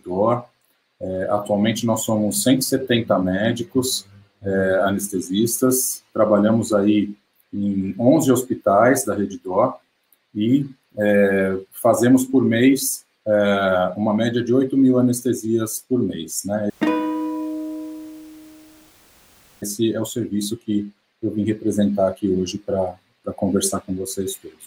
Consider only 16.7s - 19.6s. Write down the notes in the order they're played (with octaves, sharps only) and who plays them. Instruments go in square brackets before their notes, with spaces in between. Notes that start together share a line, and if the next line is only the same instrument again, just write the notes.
[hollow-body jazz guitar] D#4 B4